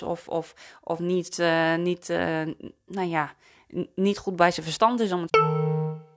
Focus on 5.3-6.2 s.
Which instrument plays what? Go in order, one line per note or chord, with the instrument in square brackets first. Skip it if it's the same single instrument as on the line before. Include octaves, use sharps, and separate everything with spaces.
[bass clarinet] D#3 [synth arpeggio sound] A4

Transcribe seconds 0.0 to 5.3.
of, of, of niet, uh, niet, nou ja, niet goed bij zijn verstand is, om het